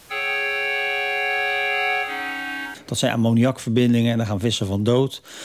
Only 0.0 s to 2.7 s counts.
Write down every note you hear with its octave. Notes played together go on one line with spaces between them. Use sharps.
G#4 C#5 F#5 G5 E6
C#4 D#4